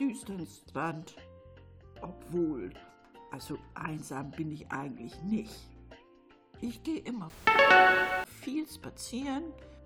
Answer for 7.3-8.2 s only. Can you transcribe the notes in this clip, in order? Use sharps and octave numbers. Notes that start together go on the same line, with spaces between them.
A4
C#5
F#4